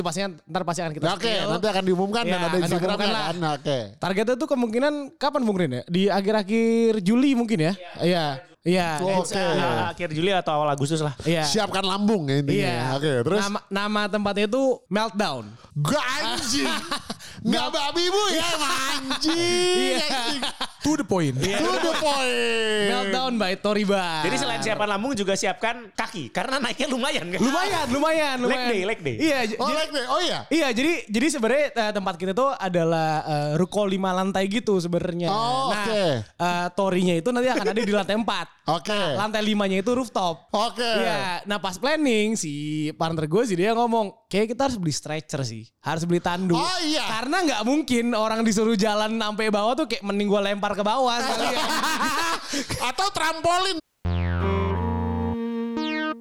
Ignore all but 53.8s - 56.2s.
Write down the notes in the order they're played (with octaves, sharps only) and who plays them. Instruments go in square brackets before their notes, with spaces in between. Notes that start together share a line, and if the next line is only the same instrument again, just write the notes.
[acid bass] F2
[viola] G3
A#3
[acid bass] D#4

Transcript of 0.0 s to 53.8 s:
pastinya ntar pasti akan kita Oke, spill. nanti akan diumumkan dan Ya, ada akan Instagramnya diumumkan lah. kan. Oke. Targetnya tuh kemungkinan kapan Bung Rin ya? Di akhir-akhir Juli mungkin ya? Iya. Iya. Oke. Eh, akhir Juli atau awal Agustus lah. Iya. Siapkan lambung ya intinya. Iya. Oke, terus nama, nama tempatnya itu Meltdown. gak anjing. Gak babi bu ya anjing. Iya. Anjing. To the point. To the point. Meltdown by Tori Bar. Jadi selain siapkan lambung juga siapkan kaki karena naiknya lumayan kan. lumayan, lumayan, Leg lumayan. day, leg day. Iya, Oh, jadi- like deh. Oh iya. Iya, jadi jadi sebenarnya eh, tempat kita tuh adalah eh, ruko lima lantai gitu sebenarnya. Oh, nah, oke. eh, torinya itu nanti akan ada di lantai empat. Oke. Lantai limanya itu rooftop. Oke. Iya, nah pas planning si partner gue sih dia ngomong, kayak kita harus beli stretcher sih, harus beli tandu. Oh, iya. Karena nggak mungkin orang disuruh jalan sampai bawah tuh kayak mending gue lempar lempar ke bawah sekalian. Atau trampolin